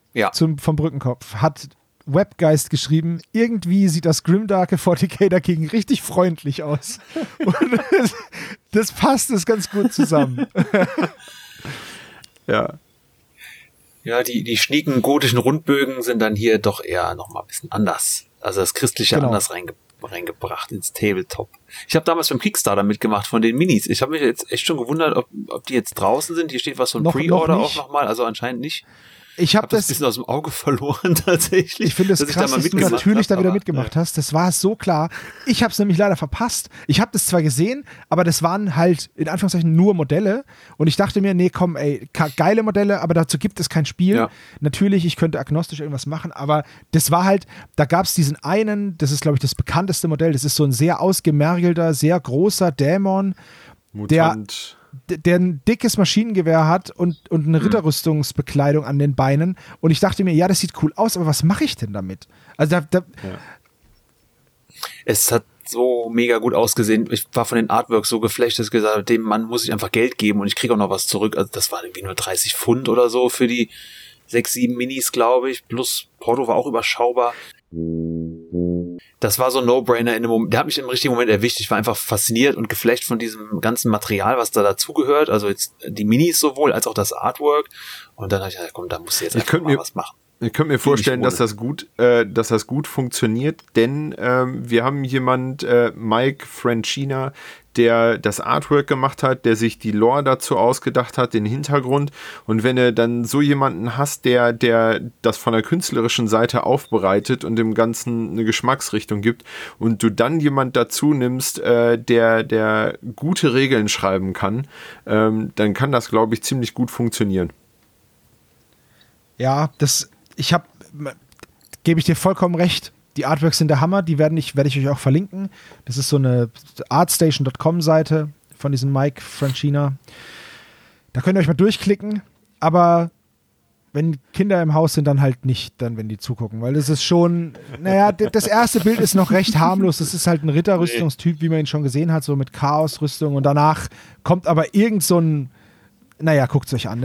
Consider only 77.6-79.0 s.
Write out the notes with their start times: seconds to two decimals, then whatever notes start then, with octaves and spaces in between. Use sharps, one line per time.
77.74 E2
78.53 F2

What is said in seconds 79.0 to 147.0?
das war so ein No-Brainer in dem Moment. Der hat mich im richtigen Moment erwischt. Ich war einfach fasziniert und geflecht von diesem ganzen Material, was da dazugehört. Also jetzt die Minis sowohl als auch das Artwork. Und dann habe ich komm, da musst du jetzt einfach mal mir, was machen. Ich könnte mir vorstellen, dass das gut, äh, dass das gut funktioniert, denn ähm, wir haben jemand, äh, Mike Franchina, der das Artwork gemacht hat, der sich die Lore dazu ausgedacht hat, den Hintergrund. Und wenn du dann so jemanden hast, der, der das von der künstlerischen Seite aufbereitet und dem Ganzen eine Geschmacksrichtung gibt und du dann jemand dazu nimmst, äh, der, der gute Regeln schreiben kann, ähm, dann kann das, glaube ich, ziemlich gut funktionieren. Ja, das, ich habe, gebe ich dir vollkommen recht die Artworks sind der Hammer, die werde ich, werd ich euch auch verlinken. Das ist so eine artstation.com Seite von diesem Mike Franchina. Da könnt ihr euch mal durchklicken, aber wenn Kinder im Haus sind, dann halt nicht, dann wenn die zugucken, weil das ist schon, naja, das erste Bild ist noch recht harmlos. Das ist halt ein Ritterrüstungstyp, wie man ihn schon gesehen hat, so mit Chaosrüstung und danach kommt aber irgend so ein, naja, guckt es euch an.